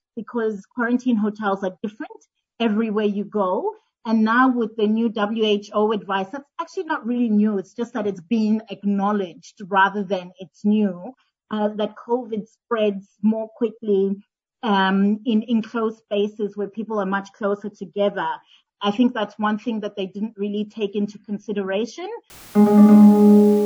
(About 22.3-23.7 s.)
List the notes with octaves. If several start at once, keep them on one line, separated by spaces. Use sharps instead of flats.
G#3
G#3
D4
G#3